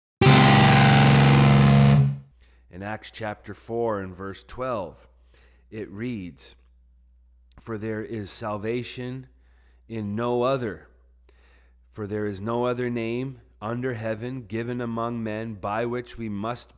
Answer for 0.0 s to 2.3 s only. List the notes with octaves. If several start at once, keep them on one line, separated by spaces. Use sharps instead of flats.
C#2 G4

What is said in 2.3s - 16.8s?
In Acts chapter 4 and verse 12, it reads, For there is salvation in no other, for there is no other name under heaven given among men by which we must